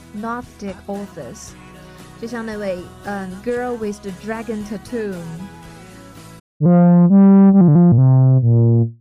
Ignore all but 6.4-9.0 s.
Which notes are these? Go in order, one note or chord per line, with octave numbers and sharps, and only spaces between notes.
D3
F3
G3
G3
F3
D3
F3
A#2
C3
A#2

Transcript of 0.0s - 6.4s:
Nordic authors，就像那位嗯，Girl with the Dragon Tattoo。